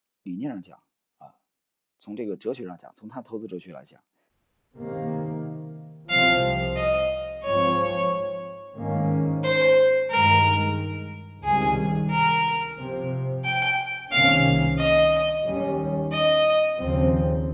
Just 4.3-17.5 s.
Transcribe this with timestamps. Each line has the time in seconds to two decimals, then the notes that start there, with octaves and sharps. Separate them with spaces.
4.76 C3 D#3 A#3
6.09 C2 C3 F3 C4 F5
6.76 D#5
7.43 G#2 F3 C4 C#5
8.76 G#2 D#3 A#3 C#4
9.44 C5
10.10 G2 D#3 G#3 A#4
11.43 C#2 C3 D#3 G3 G#4
12.10 A#4
12.77 C3 F3 C4
13.44 G5
14.11 C2 C3 D#3 A#3 C#4 F5
14.78 D#5
15.45 D#2 D#3 G3 C#4
16.11 D#5
16.78 D#2 C#3 F3 C4